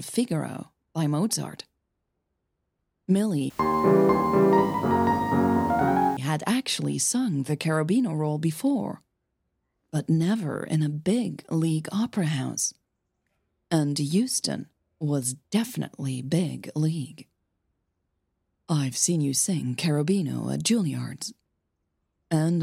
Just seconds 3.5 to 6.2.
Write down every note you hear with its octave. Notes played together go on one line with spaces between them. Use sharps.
D#2 C6
C#3 E3 G3
D#2 C6
C#3 E3 G3
A#5
G#1 B5
B5
F#2 C#3 F#3 A#3
A#5
G#1 A#5
F#2 C#3 F#3 A#3
E2
F5
C#3 F#3 F#5
G5
G#5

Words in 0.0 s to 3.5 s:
of Figaro by Mozart. Milly